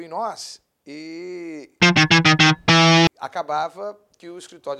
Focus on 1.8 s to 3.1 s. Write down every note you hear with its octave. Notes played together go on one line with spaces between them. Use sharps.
F3
D#3
E3
D#3
D#3
E3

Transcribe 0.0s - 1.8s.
em nós e